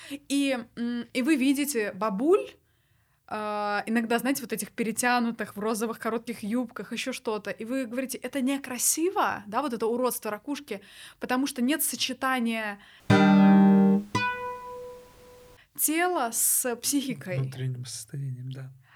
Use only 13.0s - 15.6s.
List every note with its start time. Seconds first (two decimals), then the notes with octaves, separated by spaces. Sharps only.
13.10 D#3 G3 D4
14.15 B4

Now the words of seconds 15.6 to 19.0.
тела с психикой. Внутренним состоянием, да.